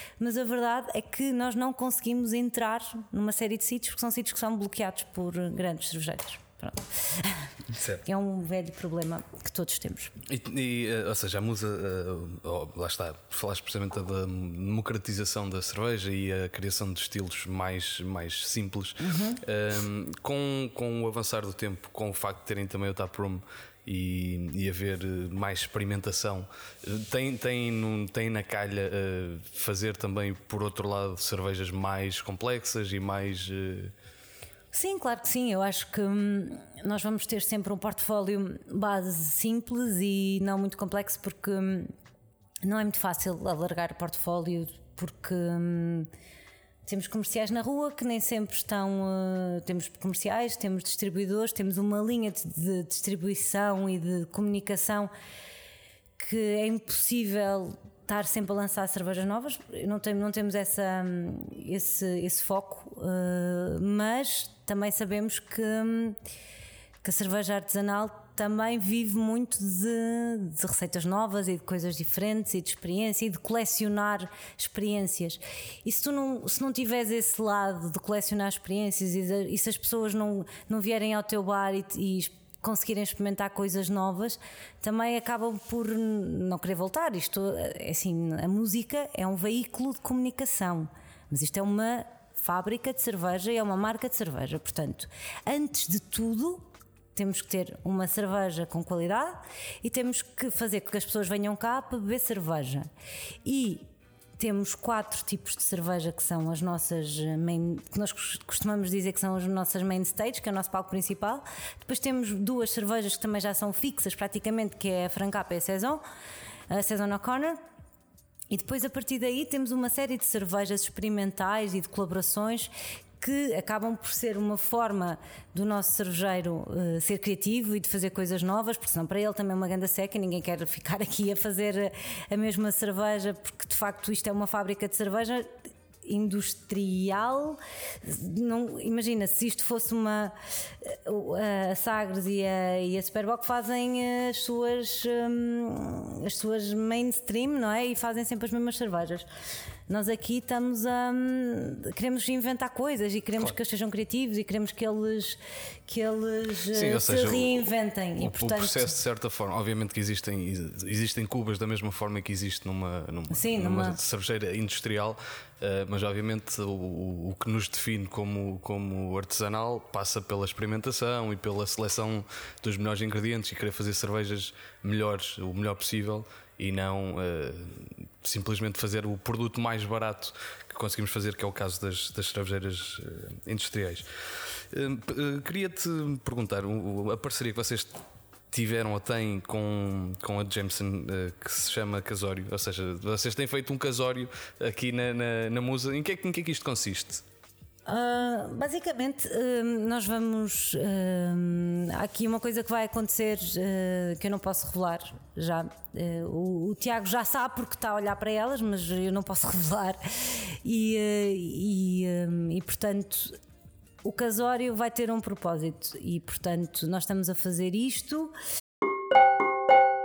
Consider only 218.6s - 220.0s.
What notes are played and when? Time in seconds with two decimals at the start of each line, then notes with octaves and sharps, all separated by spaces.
218.82 G4
219.11 C5 G5
219.40 G4
219.69 C5 G5